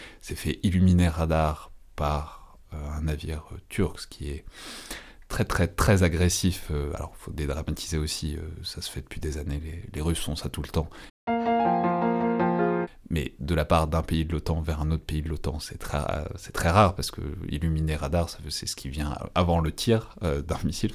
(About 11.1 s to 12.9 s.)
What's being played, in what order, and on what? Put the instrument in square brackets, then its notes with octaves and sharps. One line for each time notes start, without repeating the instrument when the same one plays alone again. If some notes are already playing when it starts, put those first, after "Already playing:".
[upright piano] A#3 [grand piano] F5
[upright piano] A#3 [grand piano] F5
[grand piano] G#5
[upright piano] F3 [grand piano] G5
[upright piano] F3
[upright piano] A#3 [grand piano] F5
[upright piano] A#3 [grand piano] F5
[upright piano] F3 [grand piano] G5
[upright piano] F4 [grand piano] G#4